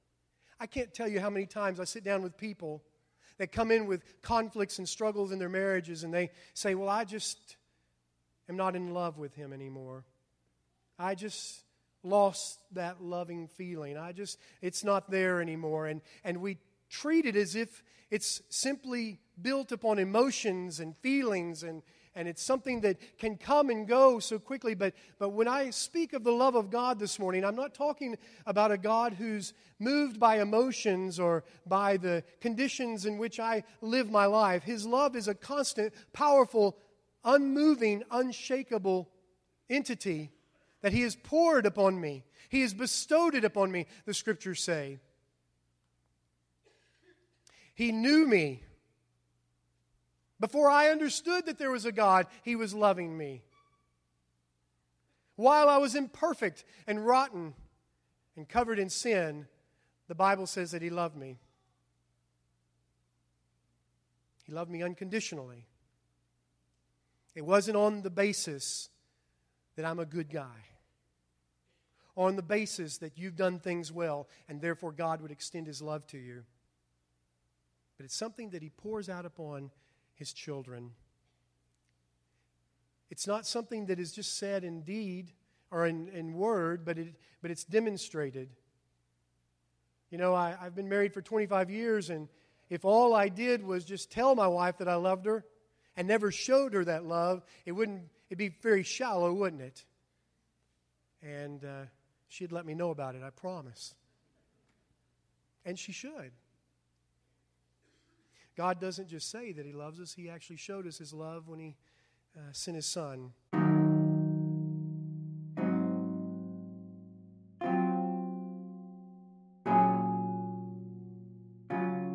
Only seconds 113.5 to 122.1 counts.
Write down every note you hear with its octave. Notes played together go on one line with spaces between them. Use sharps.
D#3 F#3 A#3 D#4
G#2 F#3 C4 D#4
F#3 C4 F4
A#2 F#3 C#4 G#4
C#3 F#3 C#4 F4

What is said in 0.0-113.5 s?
I can't tell you how many times I sit down with people that come in with conflicts and struggles in their marriages and they say, Well, I just am not in love with him anymore. I just lost that loving feeling. I just, it's not there anymore. And, and we treat it as if it's simply built upon emotions and feelings and, and it's something that can come and go so quickly. But, but when I speak of the love of God this morning, I'm not talking about a God who's moved by emotions or by the conditions in which I live my life. His love is a constant, powerful, unmoving, unshakable entity that He has poured upon me. He has bestowed it upon me, the scriptures say. He knew me. Before I understood that there was a God, He was loving me. While I was imperfect and rotten and covered in sin, the Bible says that He loved me. He loved me unconditionally. It wasn't on the basis that I'm a good guy, on the basis that you've done things well, and therefore God would extend His love to you but it's something that He pours out upon His children. It's not something that is just said in deed or in, in word, but, it, but it's demonstrated. You know, I, I've been married for 25 years, and if all I did was just tell my wife that I loved her and never showed her that love, it wouldn't, it'd be very shallow, wouldn't it? And uh, she'd let me know about it, I promise. And she should. God doesn't just say that He loves us, He actually showed us His love when He uh, sent His Son.